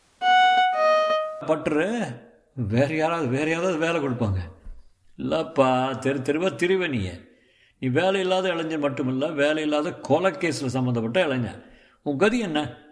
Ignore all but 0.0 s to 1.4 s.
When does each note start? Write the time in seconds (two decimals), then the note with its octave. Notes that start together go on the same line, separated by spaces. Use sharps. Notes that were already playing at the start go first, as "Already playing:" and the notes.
0.23 F#5
0.75 D#5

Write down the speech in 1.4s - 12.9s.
பட்டுரு. வேறு யாராவது வேறு யாராவது வேலை கொடுப்பாங்க. இல்லைப்பா தெரு தெருவாக திருவ நீ நீ வேலை இல்லாத இளைஞர் மட்டுமில்ல வேலை இல்லாத கொலை கேஸில் சம்மந்தப்பட்ட இளைஞன். உன் கதி என்ன?